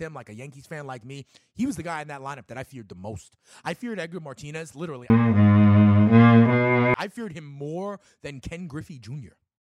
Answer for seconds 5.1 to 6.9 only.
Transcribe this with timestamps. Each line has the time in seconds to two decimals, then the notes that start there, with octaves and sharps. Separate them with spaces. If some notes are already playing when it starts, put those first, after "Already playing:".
Already playing: A#2
5.33 G#2
6.10 A#2
6.49 B2